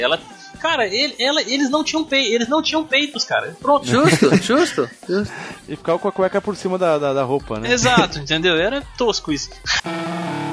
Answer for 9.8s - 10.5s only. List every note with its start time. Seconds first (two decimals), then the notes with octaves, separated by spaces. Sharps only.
9.86 F3 E4
10.06 F3
10.25 D3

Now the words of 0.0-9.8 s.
Ela. Cara, ele, ela, eles, não tinham pei, eles não tinham peitos, cara. Pronto. Justo, justo. justo. E ficava com a cueca por cima da, da, da roupa, né? Exato, entendeu? Era tosco isso.